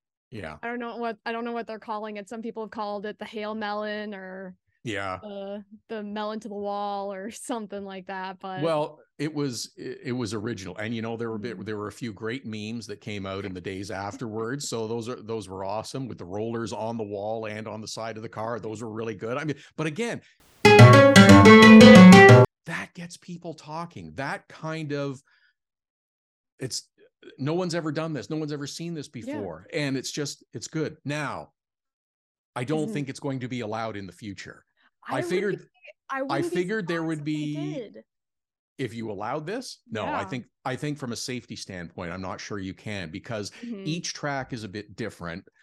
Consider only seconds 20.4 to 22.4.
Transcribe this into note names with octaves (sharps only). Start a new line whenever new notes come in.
G#4
B2
C#4
G3
G2
A3
B4
B3
F#3
G4
B2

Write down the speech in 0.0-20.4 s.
Yeah. i don't know what i don't know what they're calling it some people have called it the hail melon or Yeah. uh, the melon to the wall or something like that but Well, it was it was original, and you know there were a bit Mhm. there were a few great memes that came out in the days afterwards. So those are those were awesome with the rollers on the wall and on the side of the car. Those were really good. I mean, but again,